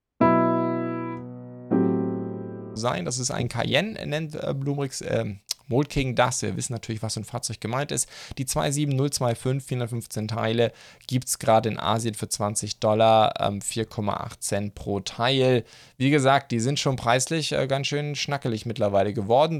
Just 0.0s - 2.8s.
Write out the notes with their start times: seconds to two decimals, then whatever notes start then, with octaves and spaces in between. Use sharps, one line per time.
0.20 B2 F#3 B3 E4
1.70 A2 F#3 C4 G4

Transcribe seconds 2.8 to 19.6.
sei. Das ist ein Cayenne, nennt äh, Blumrix, äh, Mold King das. Wir wissen natürlich, was für ein Fahrzeug gemeint ist. Die 27025, 415 Teile, gibt es gerade in Asien für 20 Dollar, ähm, 4,8 Cent pro Teil. Wie gesagt, die sind schon preislich äh, ganz schön schnackelig mittlerweile geworden.